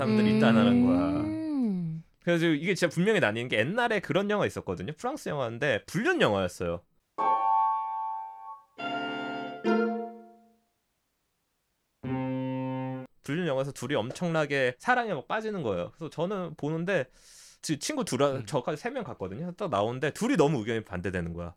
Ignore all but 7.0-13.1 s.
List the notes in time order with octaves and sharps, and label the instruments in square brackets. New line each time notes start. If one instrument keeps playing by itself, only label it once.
[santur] C#5 G5 A5 C#6
[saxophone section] D2 C3 E5 F5
[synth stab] A3 F4 A#4 F5
[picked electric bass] C3